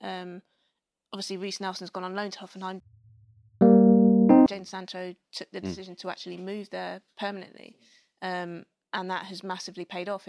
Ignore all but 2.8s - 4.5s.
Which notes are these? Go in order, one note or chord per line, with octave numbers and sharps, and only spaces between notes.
G3 A#3
C4 D#4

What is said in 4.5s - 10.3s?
Jadon Sancho took the mm. decision mm. to actually move there permanently. Um, and that has massively paid off.